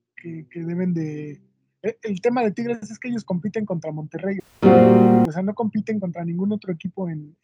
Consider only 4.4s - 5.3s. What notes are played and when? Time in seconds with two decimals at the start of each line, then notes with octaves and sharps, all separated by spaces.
4.62 A#2 G3 C4 F#4